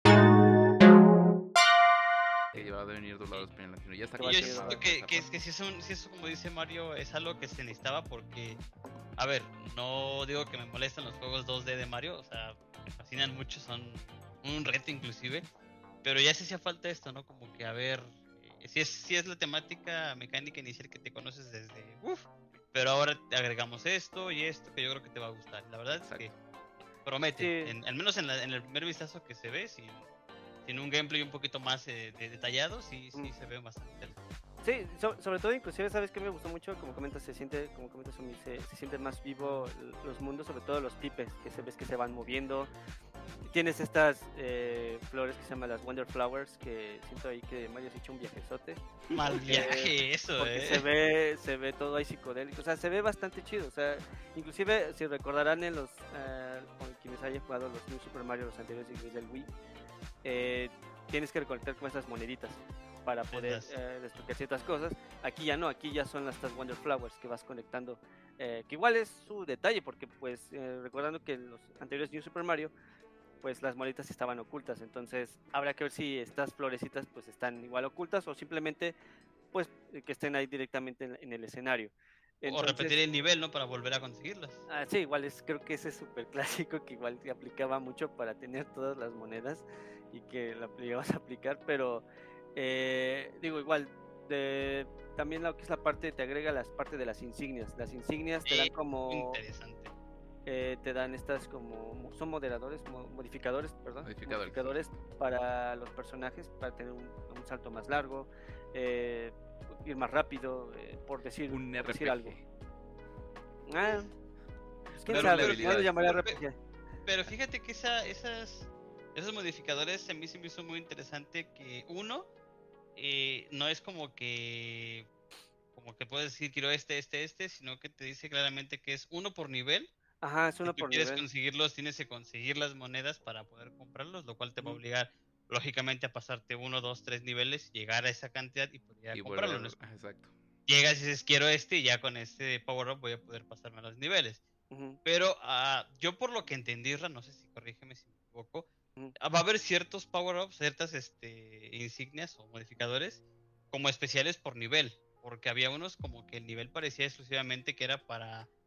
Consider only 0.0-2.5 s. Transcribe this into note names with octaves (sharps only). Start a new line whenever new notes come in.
A2 G#3 D#4 F#4 A6
F3 F#3 G#3
F5 C6 D6 F#6 A#6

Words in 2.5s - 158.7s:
Que lleva a venir doblado sí. español latino. Ya está y yo siento que, que, es que si eso, si eso, como dice Mario, es algo que se necesitaba porque. A ver, no digo que me molestan los juegos 2D de Mario, o sea, me fascinan mucho, son un reto inclusive. Pero ya se hacía falta esto, ¿no? Como que a ver. Eh, si es, si es la temática mecánica inicial que te conoces desde. Uf, pero ahora te agregamos esto y esto que yo creo que te va a gustar. La verdad es que promete, al menos en, en, el primer vistazo que se ve, si tiene un gameplay un poquito más eh, detallado, sí, sí mm. se ve bastante Sí, sobre todo, inclusive, ¿sabes que me gustó mucho? Como comentas, se siente, como comentas, se, se siente más vivo los mundos, sobre todo los pipes, que se ves que se van moviendo. Tienes estas eh, flores que se llaman las Wonder Flowers, que siento ahí que Mario se ha hecho un viajezote. Mal viaje, eso, eh. Se ve, se ve todo ahí psicodélico, o sea, se ve bastante chido, o sea, inclusive, si recordarán en los, eh, quienes hayan jugado los New Super Mario, los anteriores del Wii, eh, tienes que recolectar como estas moneditas para poder eh, desbloquear ciertas cosas. Aquí ya no, aquí ya son estas Wonder Flowers que vas conectando, eh, que igual es su detalle, porque pues eh, recordando que en los anteriores New Super Mario, pues las moneditas estaban ocultas, entonces habrá que ver si estas florecitas pues están igual ocultas o simplemente pues que estén ahí directamente en el escenario o repetir el nivel, ¿no? Para volver a conseguirlas. Ah, sí, igual es, creo que ese es súper clásico que igual te aplicaba mucho para tener todas las monedas y que la llegabas a aplicar, pero eh, digo, igual, de, también lo que es la parte, te agrega las partes de las insignias. Las insignias te dan como... Interesante. Eh, te dan estas como son moderadores modificadores perdón modificadores, para los personajes para tener un, un salto más largo eh, ir más rápido, eh, por decir, un decir algo. Ah, pues, quién sabe, pero, pero, fíjate que esa, esas, esos modificadores a mí se me hizo muy interesante que uno, eh, no es como que como que puedes decir quiero este, este, este, sino que te dice claramente que es uno por nivel. Ajá, es uno si por quieres conseguirlos, tienes que conseguir las monedas para poder comprarlos, lo cual te va a obligar lógicamente a pasarte uno, dos, tres niveles, llegar a esa cantidad y poder comprarlo. exacto. Llegas y dices, quiero este y ya con este power up voy a poder pasarme a los niveles. Pero uh, yo por lo que entendí, no sé si corrígeme si me equivoco, ah, va a haber ciertos power ups, ciertas este, insignias o modificadores como especiales por nivel. Porque había unos como que el nivel parecía exclusivamente que era para